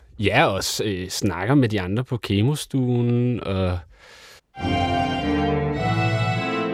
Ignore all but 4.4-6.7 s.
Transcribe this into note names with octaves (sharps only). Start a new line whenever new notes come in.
G1 F2 C3 F5 G5
D#2 D3 G3
B1 A2 E3 E5 F#5
A#2 F3 A3 C4 E4